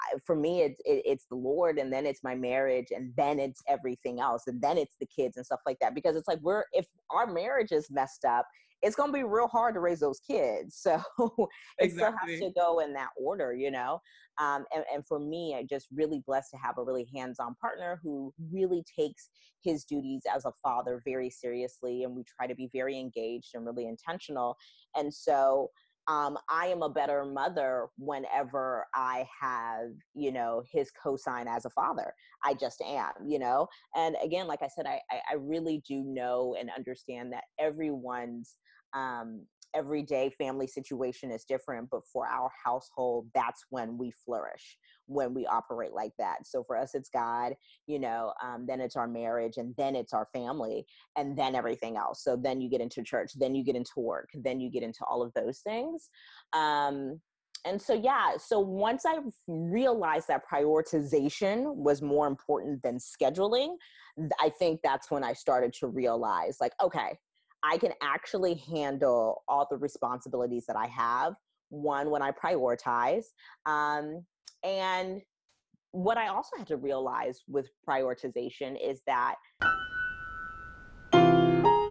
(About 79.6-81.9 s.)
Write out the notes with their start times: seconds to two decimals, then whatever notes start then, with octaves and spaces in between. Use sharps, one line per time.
79.62 E6 F#6
81.13 C3 E3 F4 F5 G7
81.63 G#4 A#5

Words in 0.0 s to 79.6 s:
for me it's it, it's the lord and then it's my marriage and then it's everything else and then it's the kids and stuff like that because it's like we're if our marriage is messed up it's going to be real hard to raise those kids so it exactly. still has to go in that order you know um, and, and for me i just really blessed to have a really hands-on partner who really takes his duties as a father very seriously and we try to be very engaged and really intentional and so um, I am a better mother whenever I have, you know, his cosign as a father. I just am, you know. And again, like I said, I I really do know and understand that everyone's um, everyday family situation is different but for our household that's when we flourish when we operate like that. So for us it's god you know um, then it's our marriage and then it's our family and then everything else. So then you get into church then you get into work then you get into all of those things. Um, and so yeah so once i realized that prioritization was more important than scheduling i think that's when i started to realize like okay I can actually handle all the responsibilities that I have. One, when I prioritize. Um, and what I also had to realize with prioritization is that